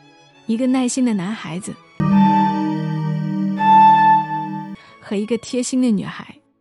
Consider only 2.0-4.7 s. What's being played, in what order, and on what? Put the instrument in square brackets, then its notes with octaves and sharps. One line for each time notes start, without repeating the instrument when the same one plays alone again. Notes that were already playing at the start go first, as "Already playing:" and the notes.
Already playing: [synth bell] D#3 G3 D#4
[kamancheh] A5
A5